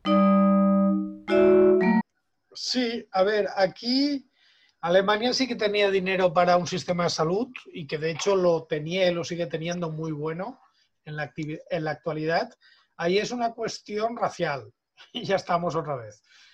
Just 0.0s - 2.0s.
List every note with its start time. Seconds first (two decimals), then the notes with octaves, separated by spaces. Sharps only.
0.05 G3 D#4 D5
1.28 G#3 E4 F#4 D5 E5
1.81 F#3 A3 A#3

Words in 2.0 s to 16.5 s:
Sí, a ver, aquí Alemania sí que tenía dinero para un sistema de salud y que de hecho lo tenía y lo sigue teniendo muy bueno en la actualidad. Ahí es una cuestión racial. Y ya estamos otra vez.